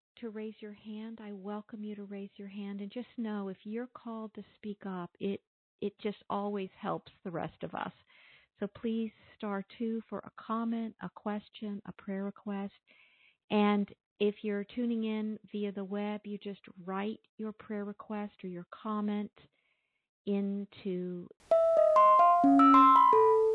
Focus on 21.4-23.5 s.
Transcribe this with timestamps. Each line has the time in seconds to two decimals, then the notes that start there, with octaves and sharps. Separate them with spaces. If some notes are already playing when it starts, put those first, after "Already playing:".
21.51 E5
21.77 D#5
21.96 C6
22.19 F5
22.44 C#4
22.59 E6
22.74 C6
22.96 B5
23.13 A4